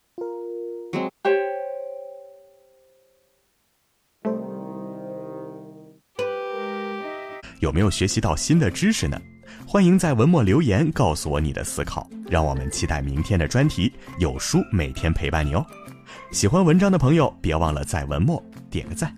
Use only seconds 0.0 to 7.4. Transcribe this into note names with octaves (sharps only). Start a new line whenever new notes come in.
F4 A#4
F#3 G#3 C4
G4 C5 C#5 G5
C2 D#3 G3 A3 C5
G4 B4
G#3 A#4
D#4 D#5 E5